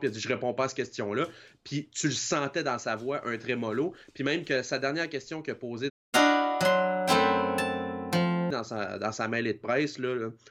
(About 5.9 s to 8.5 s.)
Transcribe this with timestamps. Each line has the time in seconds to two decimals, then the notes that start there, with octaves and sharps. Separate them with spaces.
6.14 D4 E4 F#4 D#5 F5
6.61 F#3 C6
7.07 F#2 A3 C4 E4 G5
7.58 A5
8.13 F3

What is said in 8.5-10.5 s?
dans sa, dans sa mêlée de presse, là, là,